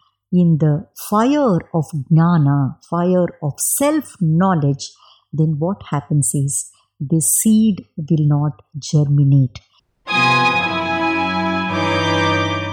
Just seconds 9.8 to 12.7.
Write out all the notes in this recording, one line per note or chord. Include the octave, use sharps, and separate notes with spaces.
C3 F3 B3 G#5 C6 D#6
F#2 E4 G#5
G2 E3 D#4 C#5 D6 G6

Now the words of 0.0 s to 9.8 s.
in the fire of jnana, fire of self knowledge, then what happens is this seed will not germinate.